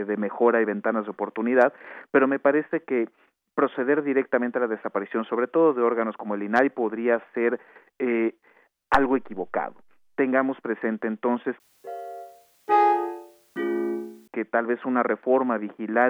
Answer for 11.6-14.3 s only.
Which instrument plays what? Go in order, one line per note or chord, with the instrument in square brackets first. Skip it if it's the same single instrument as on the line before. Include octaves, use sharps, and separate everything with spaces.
[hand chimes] G4 A#4 C#5 F5
[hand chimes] F4 A4 D5 F#5 A5 [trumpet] G#4
[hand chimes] A3 C#4 F4 G#4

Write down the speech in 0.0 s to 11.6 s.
de mejora y ventanas de oportunidad, pero me parece que proceder directamente a la desaparición, sobre todo de órganos como el INAI, podría ser eh, algo equivocado tengamos presente entonces